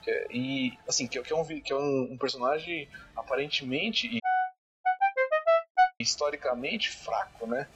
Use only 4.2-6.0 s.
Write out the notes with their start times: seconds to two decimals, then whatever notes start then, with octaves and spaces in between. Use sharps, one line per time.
4.25 F#5
4.86 F#5
5.02 G5
5.17 C5
5.32 D#5
5.47 E5
5.78 F#5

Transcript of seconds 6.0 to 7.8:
historicamente fraco, né?